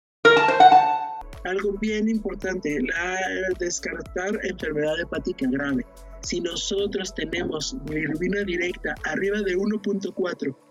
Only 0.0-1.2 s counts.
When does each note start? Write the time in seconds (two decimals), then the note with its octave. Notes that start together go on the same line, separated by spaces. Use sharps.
0.25 A#4
0.37 A5
0.48 C5
0.60 F#5
0.72 A5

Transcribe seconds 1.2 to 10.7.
Algo bien importante, la, descartar enfermedad hepática grave. Si nosotros tenemos bilirrubina directa arriba de 1.4